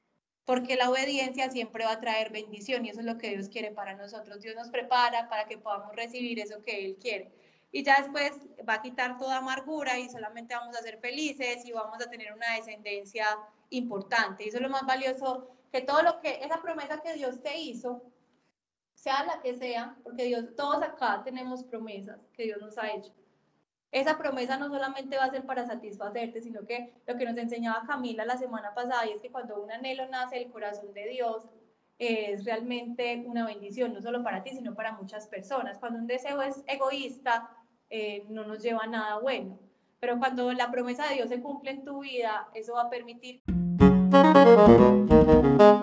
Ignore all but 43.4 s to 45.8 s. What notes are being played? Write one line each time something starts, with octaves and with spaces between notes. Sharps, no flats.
F3
C#3 F#3
C#4
D#4
C#4
A#3
G#3
A#2 A#3
B2 G#3
D#3 A#3
B3
D#3
B3
C#3
G#3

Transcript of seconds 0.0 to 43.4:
porque la obediencia siempre va a traer bendición y eso es lo que Dios quiere para nosotros. Dios nos prepara para que podamos recibir eso que Él quiere. Y ya después va a quitar toda amargura y solamente vamos a ser felices y vamos a tener una descendencia importante. Y eso es lo más valioso, que todo lo que, esa promesa que Dios te hizo, sea la que sea, porque Dios, todos acá tenemos promesas que Dios nos ha hecho esa promesa no solamente va a ser para satisfacerte, sino que lo que nos enseñaba Camila la semana pasada, y es que cuando un anhelo nace del corazón de Dios, es realmente una bendición, no solo para ti, sino para muchas personas. Cuando un deseo es egoísta, eh, no nos lleva a nada bueno. Pero cuando la promesa de Dios se cumple en tu vida, eso va a permitir